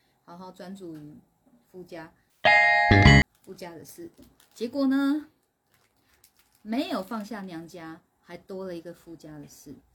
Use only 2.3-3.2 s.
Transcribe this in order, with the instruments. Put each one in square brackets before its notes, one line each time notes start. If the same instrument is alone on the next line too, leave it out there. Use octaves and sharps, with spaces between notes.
[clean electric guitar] D#5 F5 G#5 [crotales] G#6 A#6 C7
[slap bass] G2
[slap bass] C#2 C#3 [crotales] B6 F#7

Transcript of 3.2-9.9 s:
夫家的事。结果呢，没有放下娘家，还多了一个夫家的事，